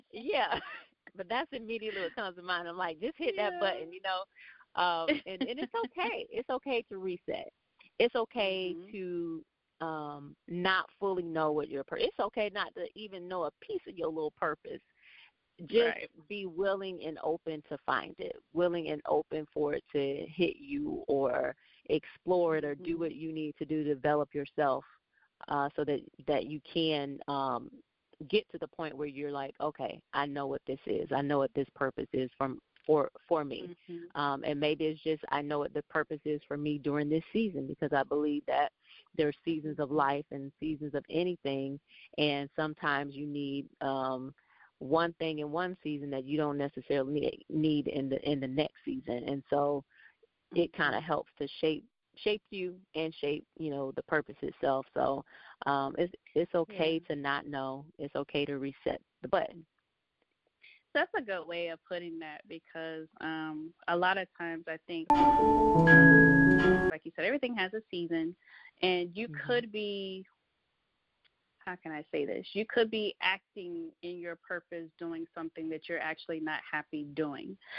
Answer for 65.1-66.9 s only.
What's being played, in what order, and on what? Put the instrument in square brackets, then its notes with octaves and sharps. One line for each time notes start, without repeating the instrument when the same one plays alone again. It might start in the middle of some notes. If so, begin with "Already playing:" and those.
Already playing: [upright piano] D4 [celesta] A5
[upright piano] D4
A3
A3
E3
[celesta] G#6
[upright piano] C#3
A3
C#3
F#3
F#3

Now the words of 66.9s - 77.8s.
like you said everything has a season and you Mhm. could be how can I say this? You could be acting in your purpose doing something that you're actually not happy doing.